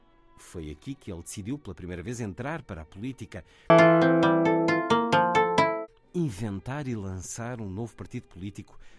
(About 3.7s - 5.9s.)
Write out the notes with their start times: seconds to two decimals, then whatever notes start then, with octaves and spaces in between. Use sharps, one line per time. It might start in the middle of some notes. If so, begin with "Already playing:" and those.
Already playing: E3 A4
3.78 F4
4.02 C4
4.23 G3
4.45 A4
4.68 F4
4.90 A#3
5.12 F3
5.35 A4
5.58 E4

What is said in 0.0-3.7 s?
Foi aqui que ele decidiu pela primeira vez entrar para a política,